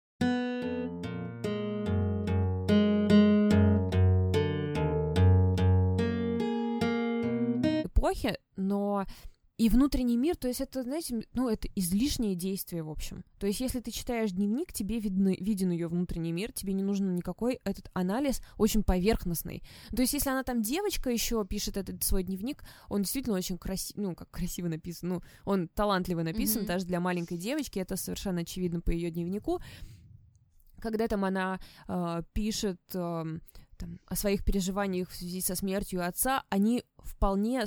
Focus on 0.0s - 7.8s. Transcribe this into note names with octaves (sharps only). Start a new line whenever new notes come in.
B3
F2
A#2
G#3
F#2
F#2
G#3
G#3
F#2
F#2
D3
D#2
F#2
F#2
A#3
G#4
A#3
B2
D#4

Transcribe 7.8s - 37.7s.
эпохи, но и внутренний мир, то есть это, знаете, ну, это излишнее действие, в общем. То есть если ты читаешь дневник, тебе видны, виден ее внутренний мир, тебе не нужен никакой этот анализ очень поверхностный. То есть если она там девочка еще пишет этот свой дневник, он действительно очень красиво, ну, как красиво написан, ну, он талантливо написан, mm-hmm. даже для маленькой девочки, это совершенно очевидно по ее дневнику. Когда там она э, пишет... Э, там, о своих переживаниях в связи со смертью отца, они вполне